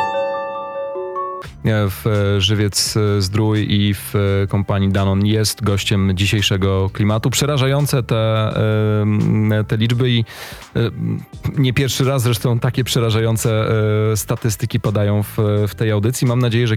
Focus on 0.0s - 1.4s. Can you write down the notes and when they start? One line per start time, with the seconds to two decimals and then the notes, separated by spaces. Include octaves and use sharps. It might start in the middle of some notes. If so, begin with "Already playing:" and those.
Already playing: C#5 G5 A5 D6
0.14 C#5
0.34 D6
0.55 D6
0.75 C#5
0.95 F#4
1.16 C#6